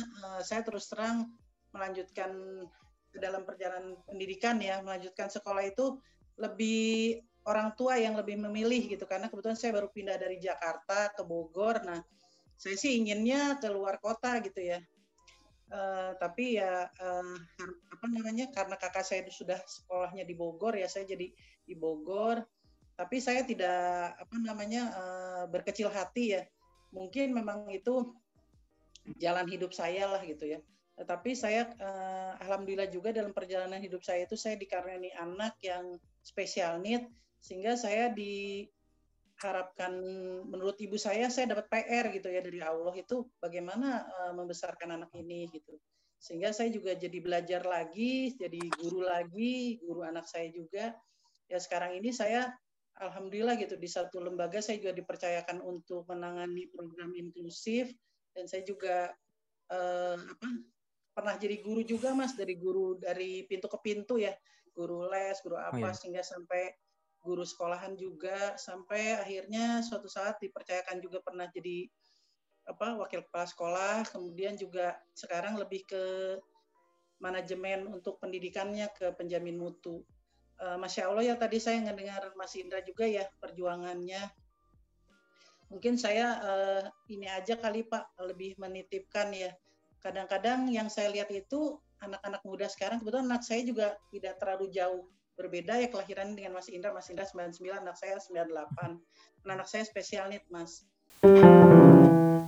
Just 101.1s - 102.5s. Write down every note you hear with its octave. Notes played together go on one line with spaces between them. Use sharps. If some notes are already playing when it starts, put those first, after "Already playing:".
G3
F3
F3
E3
C#3
E3